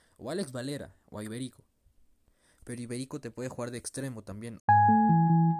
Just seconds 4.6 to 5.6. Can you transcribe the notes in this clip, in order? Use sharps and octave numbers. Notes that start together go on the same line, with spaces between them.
G#2 G#5
A3
E3
E3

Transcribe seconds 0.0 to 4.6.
O Alex Valera, o a Iberico. Pero Iberico te puede jugar de extremo también.